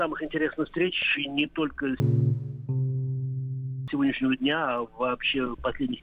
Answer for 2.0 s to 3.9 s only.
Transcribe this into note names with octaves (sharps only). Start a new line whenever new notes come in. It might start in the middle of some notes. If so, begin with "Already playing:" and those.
Already playing: A#2 C#3
C3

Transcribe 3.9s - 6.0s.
сегодняшнего дня, а вообще последних